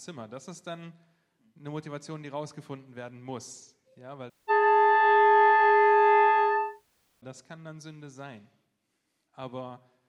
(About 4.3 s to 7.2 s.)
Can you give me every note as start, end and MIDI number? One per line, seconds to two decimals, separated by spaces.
4.49 6.72 68
4.49 6.72 81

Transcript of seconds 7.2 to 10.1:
das kann dann Sünde sein. Aber